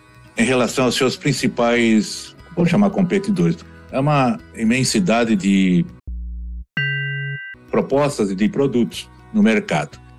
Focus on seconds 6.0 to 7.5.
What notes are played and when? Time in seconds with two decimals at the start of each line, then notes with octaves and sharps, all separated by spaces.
6.07 A#1
6.77 C#3 G6 B6 F7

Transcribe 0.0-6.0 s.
em relação aos seus principais, vamos chamar competidores? É uma imensidade de